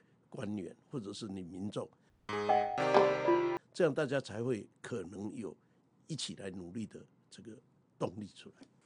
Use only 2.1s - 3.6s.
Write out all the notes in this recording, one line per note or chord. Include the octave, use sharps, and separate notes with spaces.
G#2 G#4
D#5 F#5 G5
C3 D#3 G4 D5
G3 A4 C5
F4 D5 B5